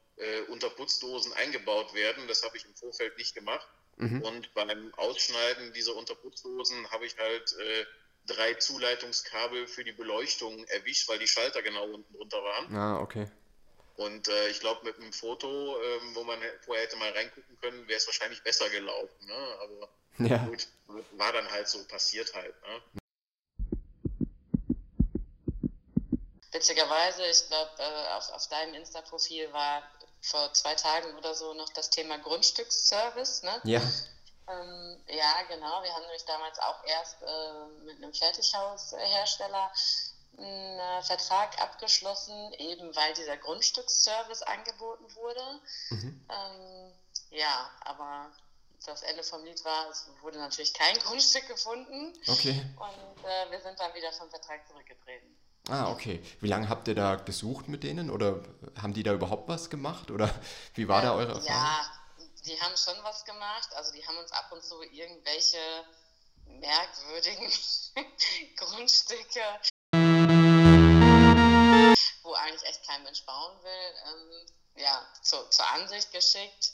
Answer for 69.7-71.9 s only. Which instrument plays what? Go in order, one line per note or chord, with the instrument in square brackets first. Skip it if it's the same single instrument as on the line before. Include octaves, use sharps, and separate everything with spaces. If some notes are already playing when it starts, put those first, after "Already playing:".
[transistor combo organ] E3
E3
E2
A#3
A#3
A4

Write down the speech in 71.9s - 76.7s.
wo eigentlich echt kein Mensch bauen will, ähm, ja, zu, zur Ansicht geschickt.